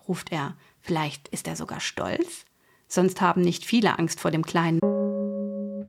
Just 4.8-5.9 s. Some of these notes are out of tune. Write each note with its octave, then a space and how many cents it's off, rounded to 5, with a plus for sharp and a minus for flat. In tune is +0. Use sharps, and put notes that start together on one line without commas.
G#3 -35 C#5 +0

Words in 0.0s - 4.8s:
ruft er. Vielleicht ist er sogar stolz? Sonst haben nicht viele Angst vor dem kleinen